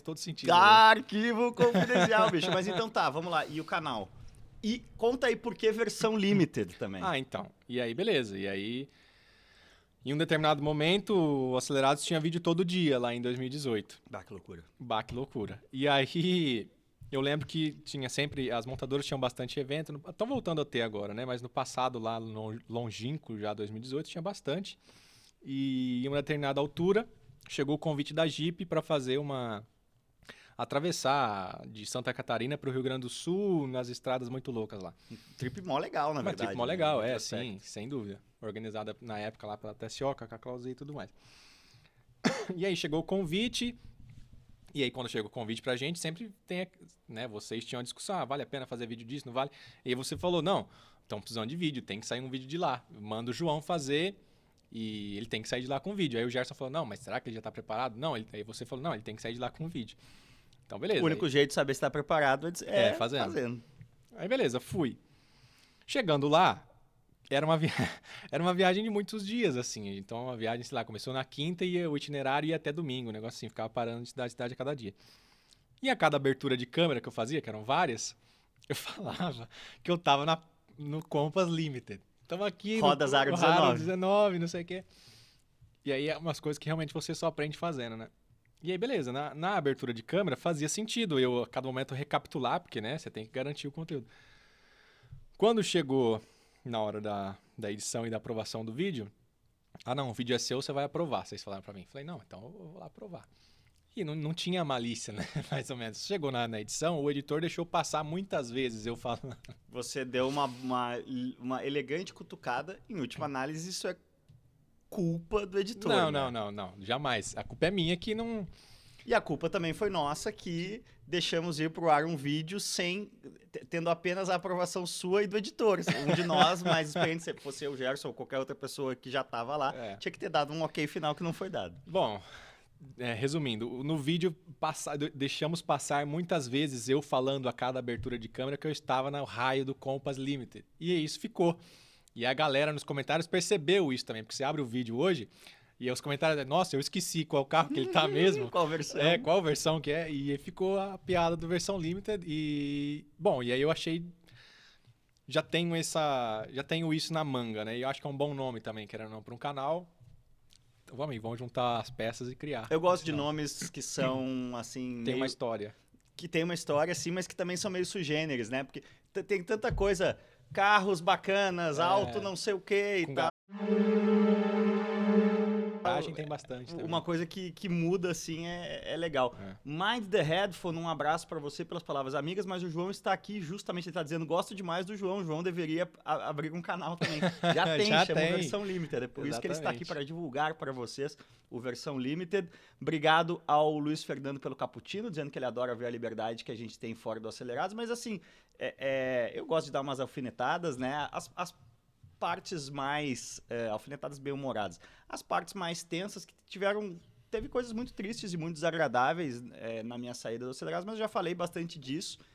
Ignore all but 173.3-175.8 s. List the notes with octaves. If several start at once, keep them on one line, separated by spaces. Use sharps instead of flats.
G3 G#3 A4